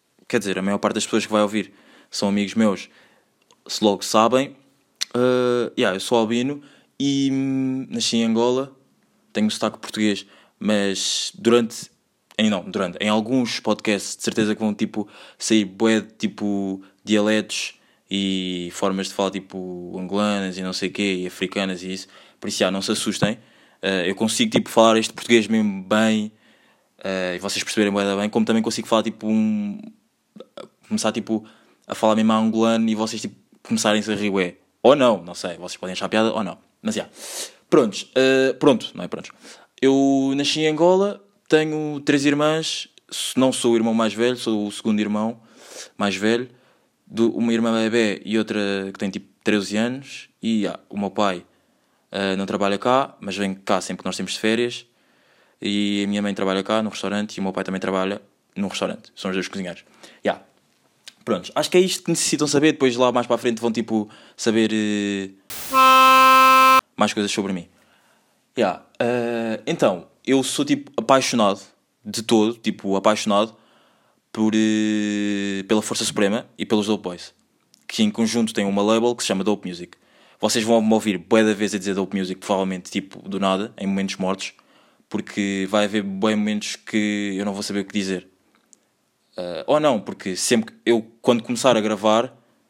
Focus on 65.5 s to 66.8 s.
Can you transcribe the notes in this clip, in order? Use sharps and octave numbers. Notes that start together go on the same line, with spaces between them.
C4